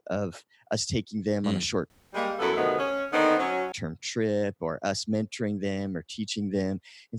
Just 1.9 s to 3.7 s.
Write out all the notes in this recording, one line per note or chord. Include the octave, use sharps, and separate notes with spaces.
G3 G#3 A#3
F#2 C#3 B3 E4 A4
D2 G2 C3 D#3 A3 B3
C#4
D3 D#3 B3 C4 D#4
F#3 C#4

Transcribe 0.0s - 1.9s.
of us taking them on a Mm. short